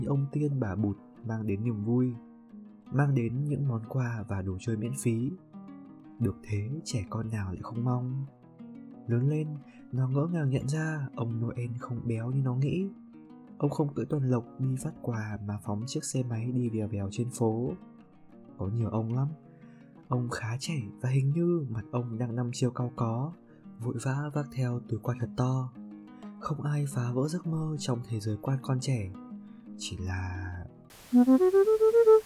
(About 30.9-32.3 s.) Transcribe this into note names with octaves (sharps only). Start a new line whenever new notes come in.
B3
C4
F#4
G4
A4
A4
A#4
A4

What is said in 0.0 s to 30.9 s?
như ông tiên bà bụt mang đến niềm vui, mang đến những món quà và đồ chơi miễn phí. Được thế trẻ con nào lại không mong. Lớn lên, nó ngỡ ngàng nhận ra ông Noel không béo như nó nghĩ. Ông không cưỡi tuần lộc đi phát quà mà phóng chiếc xe máy đi vèo vèo trên phố. Có nhiều ông lắm, Ông khá trẻ và hình như mặt ông đang năm chiều cao có, vội vã vác theo túi quạt thật to. Không ai phá vỡ giấc mơ trong thế giới quan con trẻ, chỉ là